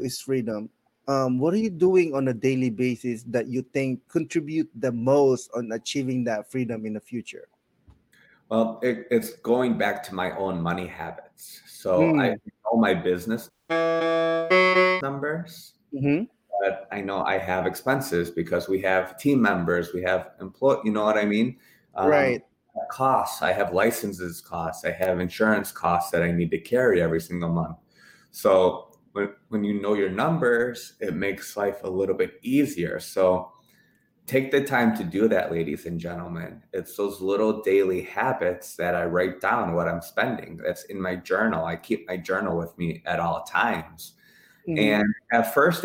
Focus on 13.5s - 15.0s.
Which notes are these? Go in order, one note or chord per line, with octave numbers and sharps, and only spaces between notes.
E3
E3
F#3
F#3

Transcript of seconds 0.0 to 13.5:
is freedom. Um, what are you doing on a daily basis that you think contribute the most on achieving that freedom in the future? Well it, it's going back to my own money habits so mm. I know my business